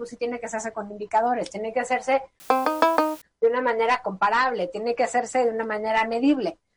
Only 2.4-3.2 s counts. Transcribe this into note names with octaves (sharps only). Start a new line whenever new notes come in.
C4
D#4
E4
D#4